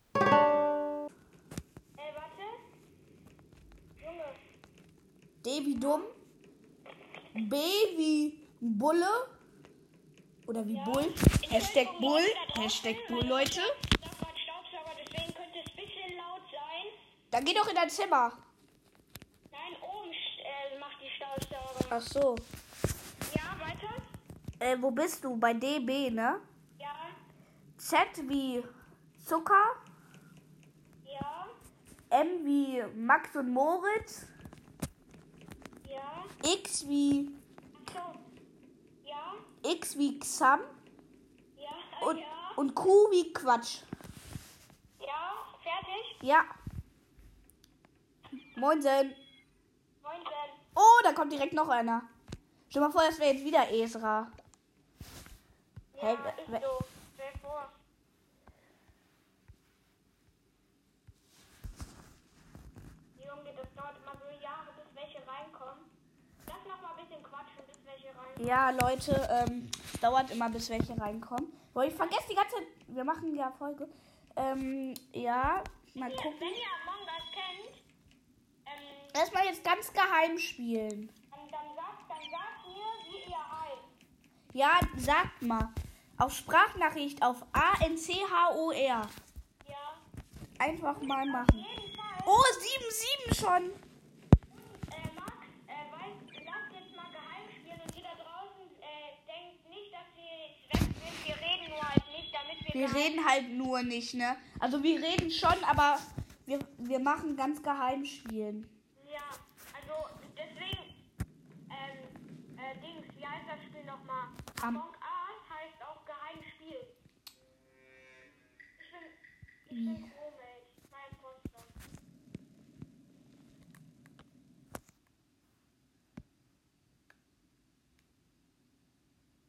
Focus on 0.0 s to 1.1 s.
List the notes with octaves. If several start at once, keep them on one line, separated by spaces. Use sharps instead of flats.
C#5
G4
C#5
D4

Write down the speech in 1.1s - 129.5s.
Äh, warte. Junge. D wie dumm. B wie Bulle. Oder wie Bull. Hashtag Entschuldigung, Bull. Leute da draußen. Hashtag Bull, Leute. Das war ein Staubsauger, deswegen könnte es ein bisschen laut sein. Dann geh doch in dein Zimmer. Nein, oben äh, macht die Staubsauger. Ach so. Äh, wo bist du? Bei DB, ne? Ja, Z wie Zucker. ja, M wie Max und Moritz. ja. X wie. Ja, X wie Xam. ja, Und, ja. und Q wie Quatsch. Ja, fertig? Ja. Moinsen. Moin, Ben. Oh, da kommt direkt noch einer. Stell mal vor, das wäre jetzt wieder Esra. Ja, Hey, ist so. Stell vor. Junge, das dauert immer so Jahre, bis welche reinkommen. Lass noch mal ein bisschen quatschen, bis welche reinkommen. Ja, Leute, ähm, es dauert immer, bis welche reinkommen. Boah, ich vergesse die ganze Zeit. Wir machen ja Folge. Ähm, ja, mal Hier, gucken. Wenn ihr Among Us kennt, ähm, Erstmal jetzt ganz geheim spielen. dann, dann, sagt, dann sagt mir, wie ihr heißt. Ja, sagt mal. Auf Sprachnachricht auf A-N-C-H-O-R. Ja. Einfach mal machen. Oh, 7-7 schon. Äh, Max, äh, weiß, lasst jetzt mal geheim spielen und ihr da draußen denkt nicht, dass wir jetzt weg sind. Wir reden nur halt nicht, damit wir. Wir geheim- reden halt nur nicht, ne? Also wir reden schon, aber wir, wir machen ganz geheim spielen. Ja, also deswegen. Ähm, äh, Dings, wie heißt das Spiel nochmal? Am- Among Ich bin Chromate. Mein Poster.